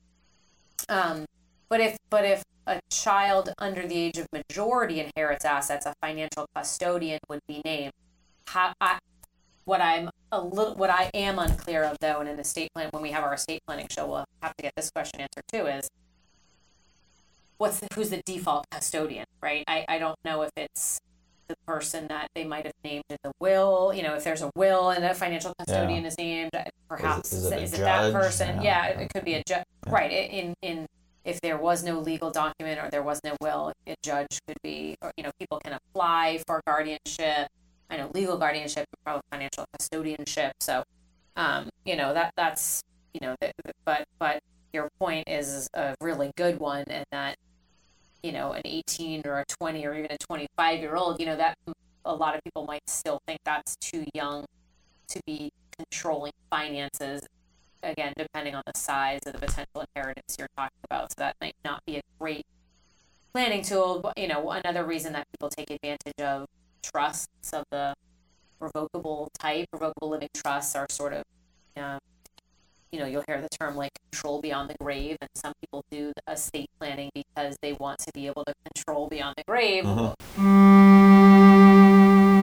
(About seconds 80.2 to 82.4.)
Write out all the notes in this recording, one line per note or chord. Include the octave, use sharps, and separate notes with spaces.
G3 G4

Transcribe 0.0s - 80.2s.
Um, but if but if a child under the age of majority inherits assets, a financial custodian would be named. How, I, what I'm a little, what I am unclear of though, in an estate plan, when we have our estate planning show, we'll have to get this question answered too. Is what's the, who's the default custodian, right? I, I don't know if it's the person that they might have named in the will. You know, if there's a will and a financial custodian Yeah. is named, perhaps is it a is it that person? Yeah. Yeah, it, it could be a judge. Right. In in if there was no legal document or there was no will, a judge could be, or you know, people can apply for guardianship. I know legal guardianship, probably financial custodianship. So, um, you know that that's you know, th- th- but but your point is a really good one, and that you know, an 18 or a 20 or even a 25 year old, you know, that a lot of people might still think that's too young to be controlling finances. Again, depending on the size of the potential inheritance you're talking about. So that might not be a great planning tool. But, you know, another reason that people take advantage of trusts of the revocable type, revocable living trusts are sort of, um, you know, you'll hear the term like control beyond the grave, and some people do estate planning because they want to be able to control beyond the grave Mhm.